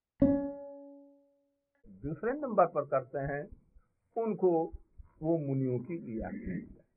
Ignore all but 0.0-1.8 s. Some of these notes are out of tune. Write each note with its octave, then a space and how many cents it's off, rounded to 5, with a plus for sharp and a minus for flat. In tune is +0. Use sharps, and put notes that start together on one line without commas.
C#4 +30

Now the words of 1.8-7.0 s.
दूसरे नंबर पर करते हैं, उनको वो मुनियों की लिया